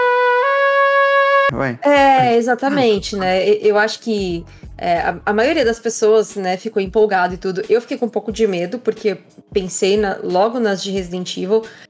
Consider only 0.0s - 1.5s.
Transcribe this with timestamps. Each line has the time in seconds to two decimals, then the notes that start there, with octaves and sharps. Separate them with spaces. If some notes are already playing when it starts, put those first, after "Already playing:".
Already playing: B4
0.43 C#5